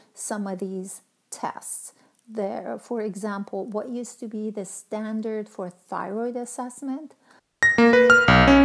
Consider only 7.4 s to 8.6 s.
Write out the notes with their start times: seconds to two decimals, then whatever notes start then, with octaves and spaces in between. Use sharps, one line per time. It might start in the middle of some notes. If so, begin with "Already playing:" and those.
7.63 A#6
7.78 A#3
7.93 B4
8.10 F6
8.28 B1
8.48 C#4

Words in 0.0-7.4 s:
some of these tests. There for example what used to be the standard for thyroid assessment